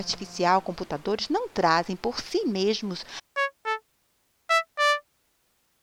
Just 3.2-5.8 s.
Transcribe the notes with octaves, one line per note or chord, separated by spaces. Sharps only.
C#5
A4
E5
D5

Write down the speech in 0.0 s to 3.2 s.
artificial, computadores não trazem por si mesmos